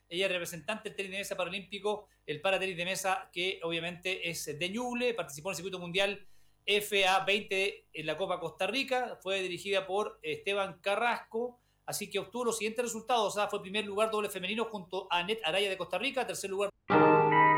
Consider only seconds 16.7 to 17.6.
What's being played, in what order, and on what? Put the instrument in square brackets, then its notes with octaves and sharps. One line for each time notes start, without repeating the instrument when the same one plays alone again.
[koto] D#3 G#3 C#4 [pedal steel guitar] G4 A5
[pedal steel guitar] D#4 B5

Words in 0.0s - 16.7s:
Ella es representante del tenis de mesa paralímpico, el paratenis de mesa que obviamente es de Ñuble, participó en el circuito mundial FA20 en la Copa Costa Rica, fue dirigida por Esteban Carrasco. Así que obtuvo los siguientes resultados. sea, fue primer lugar doble femenino junto a Anet Araya de Costa Rica, tercer lugar